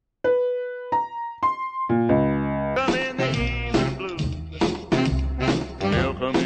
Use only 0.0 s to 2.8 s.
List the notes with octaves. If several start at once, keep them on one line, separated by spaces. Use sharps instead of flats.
B4
A#5
C6
A#2
C#2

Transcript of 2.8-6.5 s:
'em in the evening blues. 'em